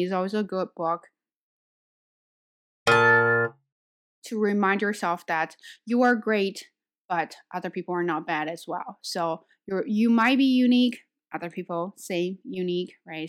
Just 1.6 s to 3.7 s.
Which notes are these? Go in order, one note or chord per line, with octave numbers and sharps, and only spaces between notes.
A#2 A5